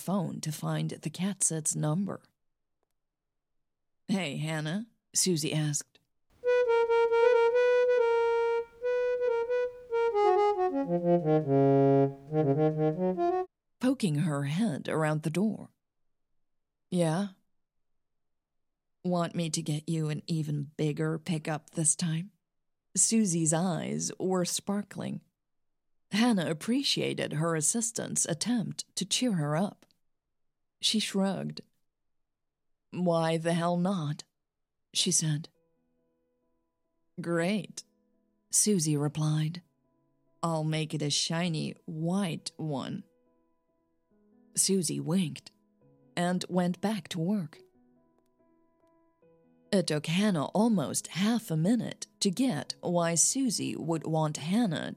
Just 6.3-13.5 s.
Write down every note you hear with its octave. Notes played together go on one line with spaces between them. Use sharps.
B4
A#4
A#4
A#4
B4
A#4
B4
B4
A#4
B4
B4
A#4
B4
A#4
G#4
F#4
G#4
F#4
C#4
F3
F3
D#3
C#3
D#3
C#3
D#3
D#3
F#3
F4
F#4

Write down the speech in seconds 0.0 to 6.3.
phone to find the cat sit's number. Hey, Hannah, Suzy asked,